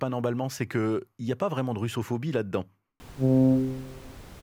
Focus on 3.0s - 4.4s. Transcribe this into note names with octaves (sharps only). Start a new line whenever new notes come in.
C3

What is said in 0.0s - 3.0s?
pas un emballement, c'est que il n'y a pas vraiment de russophobie là-dedans.